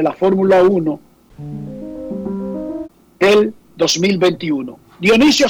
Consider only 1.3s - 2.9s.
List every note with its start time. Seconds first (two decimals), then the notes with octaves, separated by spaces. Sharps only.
1.38 D3
1.52 G#3
1.67 C4
1.81 D#4
1.95 C4
2.10 G3
2.25 G3
2.40 C4
2.54 D#4
2.69 E4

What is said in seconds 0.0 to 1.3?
la Fórmula 1